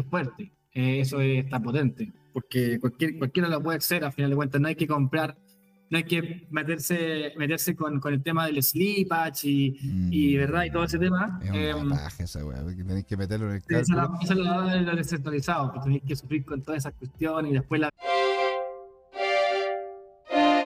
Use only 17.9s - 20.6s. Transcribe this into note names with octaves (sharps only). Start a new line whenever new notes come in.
G4 C5 F5
G4 D5 F5
D4 F4 C5 D#5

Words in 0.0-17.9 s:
es fuerte. Eh, eso está potente. Porque cualquier, cualquiera lo puede hacer, al final de cuentas. No hay que comprar, no hay que meterse, meterse con, con el tema del sleepage y, y, mm. ¿verdad? y todo ese tema. Es una eh, esa weá, tenéis que meterlo en el cálculo. Esa es la del descentralizado, que tenéis que sufrir con todas esas cuestiones y después la,